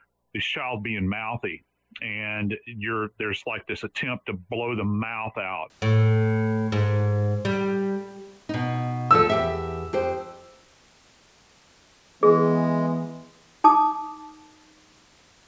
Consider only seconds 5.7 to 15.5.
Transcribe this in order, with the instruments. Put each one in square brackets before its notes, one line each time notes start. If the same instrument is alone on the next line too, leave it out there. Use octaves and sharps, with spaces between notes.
[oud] A2
G#2
G3
[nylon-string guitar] B2 D#4
[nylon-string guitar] D2 F3 A4 [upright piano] E6
[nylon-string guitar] E2 G4 E5
F2 G4 C5
[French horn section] E3 B3 [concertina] G#3 [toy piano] G#4
[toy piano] D#4 A5 D6 D#6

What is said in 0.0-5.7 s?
this child being mouthy, and you're there's like this attempt to blow the mouth out.